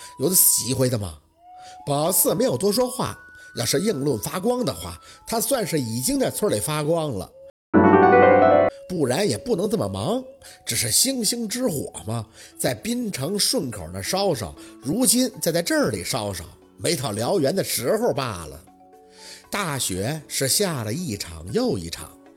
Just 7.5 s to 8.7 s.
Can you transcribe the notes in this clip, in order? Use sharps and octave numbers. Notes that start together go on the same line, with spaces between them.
G2 F#3 A3 D4 E4
F#4
G4
F#5
B4
C5
F#5
E5
D5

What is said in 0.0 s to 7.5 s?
有的死机会的吗？”宝四没有多说话。要是硬论发光的话，他算是已经在村里发光了。